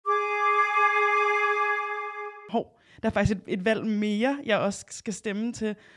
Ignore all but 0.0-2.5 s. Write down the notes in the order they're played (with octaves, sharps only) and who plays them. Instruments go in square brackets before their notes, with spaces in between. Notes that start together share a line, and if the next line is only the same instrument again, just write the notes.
[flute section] G#4 D6